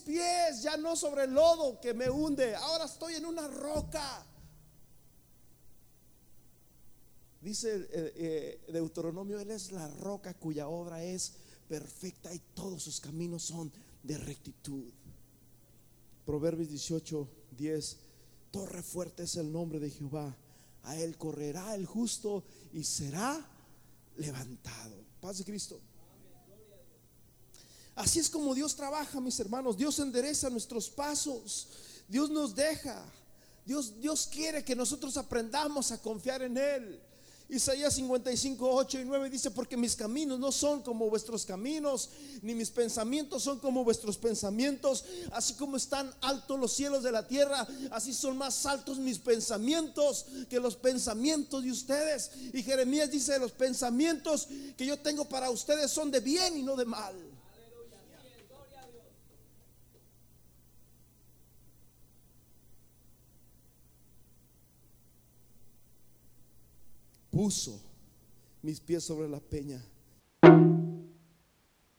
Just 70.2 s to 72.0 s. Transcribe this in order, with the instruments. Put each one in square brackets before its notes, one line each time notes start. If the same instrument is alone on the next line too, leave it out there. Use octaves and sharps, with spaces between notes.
[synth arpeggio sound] E3 D#4 F4 F#4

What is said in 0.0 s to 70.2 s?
pies ya no sobre el lodo que me hunde, ahora estoy en una roca. Dice eh, eh, Deuteronomio, Él es la roca cuya obra es perfecta y todos sus caminos son de rectitud. Proverbios 18, 10, torre fuerte es el nombre de Jehová, a Él correrá el justo y será levantado. Paz de Cristo. Así es como Dios trabaja, mis hermanos. Dios endereza nuestros pasos. Dios nos deja. Dios, Dios quiere que nosotros aprendamos a confiar en Él. Isaías 55, 8 y 9 dice, porque mis caminos no son como vuestros caminos, ni mis pensamientos son como vuestros pensamientos, así como están altos los cielos de la tierra, así son más altos mis pensamientos que los pensamientos de ustedes. Y Jeremías dice, los pensamientos que yo tengo para ustedes son de bien y no de mal. Puso mis pies sobre la peña